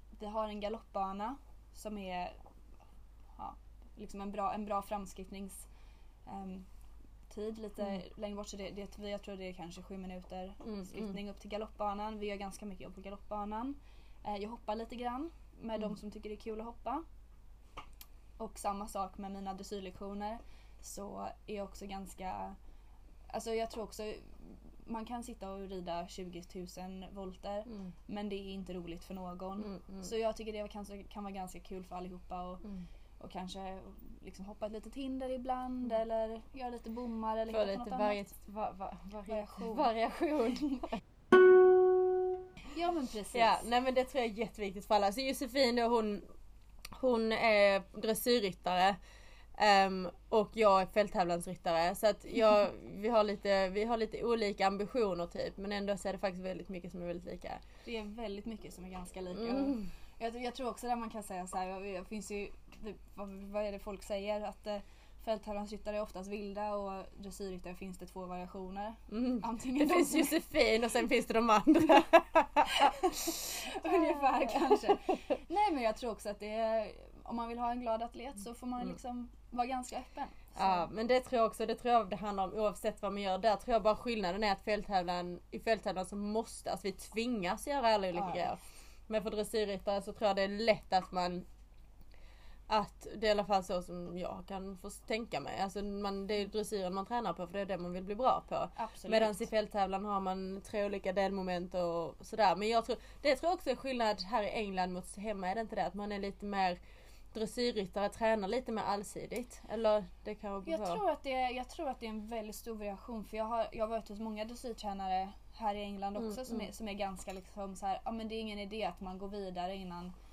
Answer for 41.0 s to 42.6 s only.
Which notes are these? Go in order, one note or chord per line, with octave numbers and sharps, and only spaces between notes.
F#4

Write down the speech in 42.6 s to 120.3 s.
Ja men precis. ja, nej men det tror jag är jätteviktigt för alla. Så Josefin då hon, hon är dressyrryttare. ehm, och jag är fälttävlansryttare. Så att jag, vi, har lite, vi har lite olika ambitioner typ. Men ändå så är det faktiskt väldigt mycket som är väldigt lika. Det är väldigt mycket som är ganska lika. Mm. Jag, jag tror också att man kan säga så här, det finns ju, det- vad, vad är det folk säger? Att eh, fälttävlansryttare är oftast vilda och dressyrryttare finns det två variationer. Mm. Antingen Det de finns Josefin och sen finns det de andra. Ungefär kanske. Nej men jag tror också att det är, om man vill ha en glad atlet så får man Mm. liksom vara ganska öppen. Så, Ja men det tror jag också, det tror jag det handlar om oavsett vad man gör. Där tror jag bara skillnaden är att fälttävlan, i fälttävlan så måste, alltså vi tvingas göra alla olika Ja. grejer. Men för dressyrryttare så tror jag det är lätt att man att det är i alla fall så som jag kan få tänka mig. Alltså man, det är dressyren man tränar på för det är det man vill bli bra på. absolut. Medan i fälttävlan har man tre olika delmoment och sådär. Men jag tror, det tror jag också är skillnad här i England mot hemma. Är det inte det? Att man är lite mer dressyrryttare, tränar lite mer allsidigt. Eller det kan Jag tror, att det är, jag tror att det är en väldigt stor variation för jag har, jag har varit hos många dressyrtränare här i England också Mm, som, mm. Är, som är ganska liksom så här, ja men det är ingen idé att man går vidare innan